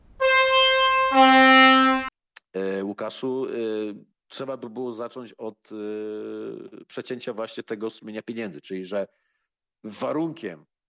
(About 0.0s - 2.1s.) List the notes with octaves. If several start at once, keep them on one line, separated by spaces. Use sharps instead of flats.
C5
C4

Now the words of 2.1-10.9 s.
e, Łukaszu, e, trzeba by było zacząć od e, przecięcia właśnie tego strumienia pieniędzy, czyli że warunkiem